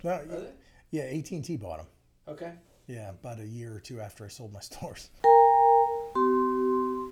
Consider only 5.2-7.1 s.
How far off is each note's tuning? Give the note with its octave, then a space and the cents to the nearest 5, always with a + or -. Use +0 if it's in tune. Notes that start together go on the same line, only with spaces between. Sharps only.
A#4 -5 G5 +35 A#5 +0
C4 -45 G4 -40 C6 +0